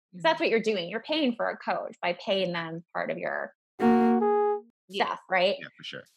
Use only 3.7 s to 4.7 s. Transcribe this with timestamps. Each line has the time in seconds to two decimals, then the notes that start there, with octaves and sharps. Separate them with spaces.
3.81 A#3 F#4
4.21 G#4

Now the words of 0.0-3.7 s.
that's mm-hmm. what you're doing, you're paying for a coach by paying them part of your